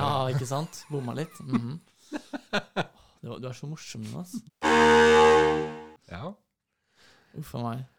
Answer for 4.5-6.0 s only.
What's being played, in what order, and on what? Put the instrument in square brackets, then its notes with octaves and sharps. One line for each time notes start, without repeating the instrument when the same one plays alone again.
[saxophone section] D#2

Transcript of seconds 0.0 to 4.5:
Ja, ikke sant? Bomma litt. Mhm. du, du er så morsom, Jonas.